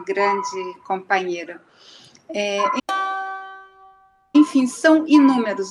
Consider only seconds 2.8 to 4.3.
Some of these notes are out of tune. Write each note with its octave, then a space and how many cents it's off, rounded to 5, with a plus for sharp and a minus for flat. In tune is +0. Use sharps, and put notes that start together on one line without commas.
G4 -35